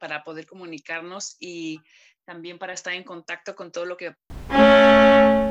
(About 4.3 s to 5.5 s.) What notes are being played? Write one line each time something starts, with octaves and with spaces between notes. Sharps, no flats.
A3 C#4